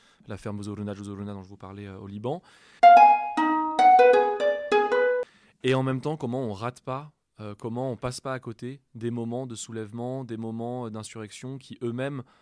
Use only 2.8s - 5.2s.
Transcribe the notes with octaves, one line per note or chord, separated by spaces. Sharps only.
F5
G#5
D#4
F#5
B4
G#4
D5
G#4
B4